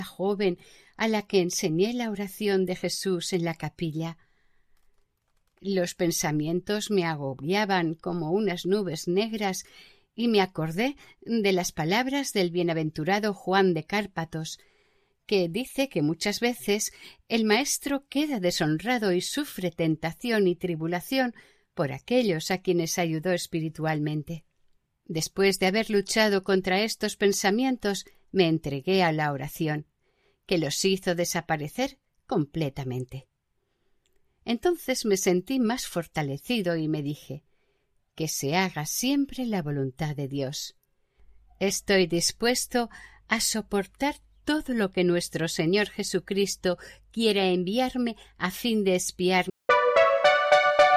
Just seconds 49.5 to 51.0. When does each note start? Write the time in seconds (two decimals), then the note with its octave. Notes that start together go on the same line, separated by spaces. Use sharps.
49.69 B4 D5
49.96 C#5 E5
50.24 D5 F#5
50.52 D5 F#5
50.79 D5 F#5